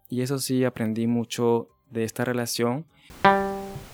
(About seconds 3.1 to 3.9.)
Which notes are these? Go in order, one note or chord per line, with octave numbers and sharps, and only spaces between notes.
G3